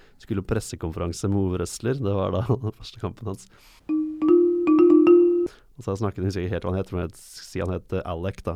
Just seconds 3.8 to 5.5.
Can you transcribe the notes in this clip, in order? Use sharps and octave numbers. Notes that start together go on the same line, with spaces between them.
D#4
D#4
F4
D#4
F4
D#4
F4